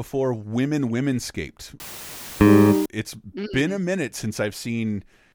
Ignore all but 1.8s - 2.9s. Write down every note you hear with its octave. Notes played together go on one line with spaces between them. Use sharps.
G#2 G3 D#4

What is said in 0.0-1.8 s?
before women women-scaped.